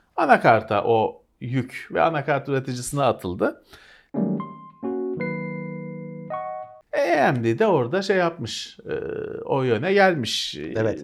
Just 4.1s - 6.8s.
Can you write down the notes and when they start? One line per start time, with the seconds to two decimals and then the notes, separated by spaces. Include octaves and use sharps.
4.14 D#3 F#3 G3 A3 A#3 C#4
4.40 C6
4.83 A#3 C#4 F#4
5.17 D#3 F#3 A#3 B4 C7
6.30 D#5 F#5 C#6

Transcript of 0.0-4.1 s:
Anakarta o yük ve anakart üreticisine atıldı.